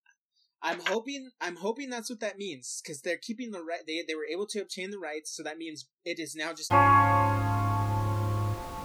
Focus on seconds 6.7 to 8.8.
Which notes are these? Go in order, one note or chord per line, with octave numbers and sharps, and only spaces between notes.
G#2 F3 C#4 C#5